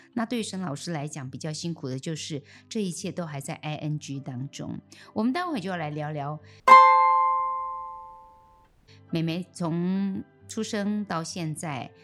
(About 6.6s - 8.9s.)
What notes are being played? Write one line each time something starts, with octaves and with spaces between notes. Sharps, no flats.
C5 A5 C6